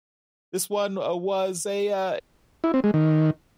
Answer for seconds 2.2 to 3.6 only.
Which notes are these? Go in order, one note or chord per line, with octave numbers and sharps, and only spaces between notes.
E4
C4
G#3
D#3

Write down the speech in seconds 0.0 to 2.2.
this one uh, was a uh,